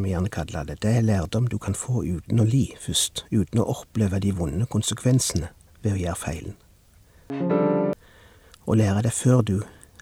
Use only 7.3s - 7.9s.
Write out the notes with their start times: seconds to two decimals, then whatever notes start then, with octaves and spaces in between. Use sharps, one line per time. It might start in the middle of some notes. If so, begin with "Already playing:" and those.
Already playing: C#3
7.40 F3
7.50 G3 D4 A4
7.60 D3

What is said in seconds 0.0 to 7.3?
vi gjerne kaller det. Det er lærdom du kan få uten å li først, uten å oppleve de vonde konsekvensene ved å gjøre feilen.